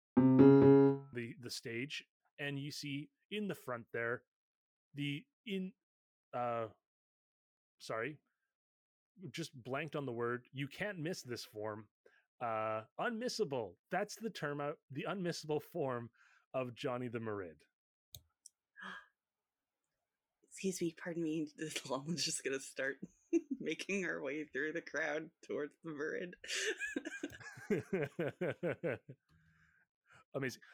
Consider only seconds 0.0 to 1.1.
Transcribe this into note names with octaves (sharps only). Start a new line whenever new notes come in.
C3
C#3
C#3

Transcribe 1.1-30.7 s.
the the stage, and you see in the front there the in uh sorry just blanked on the word you can't miss this form uh unmissable that's the term out the unmissable form of johnny the marid Excuse me, pardon me. This Lonlin's just gonna start making our way through the crowd towards the Marid. amazing.